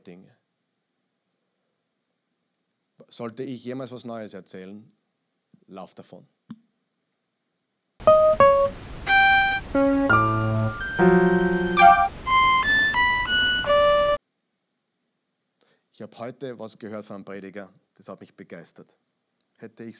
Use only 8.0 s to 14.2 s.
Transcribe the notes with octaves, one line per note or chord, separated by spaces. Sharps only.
D#5
C#5
G5
C#4
A2 D6 F6
G6
F3 F#3
F5 G5 D6
C6
A6
B5
F#6
D5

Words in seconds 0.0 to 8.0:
Dinge. Sollte ich jemals was Neues erzählen, lauf davon.